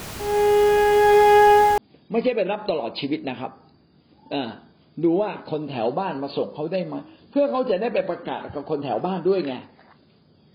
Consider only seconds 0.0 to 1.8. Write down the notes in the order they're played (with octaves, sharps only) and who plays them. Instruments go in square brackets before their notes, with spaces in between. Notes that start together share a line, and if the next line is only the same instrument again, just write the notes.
[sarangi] G#4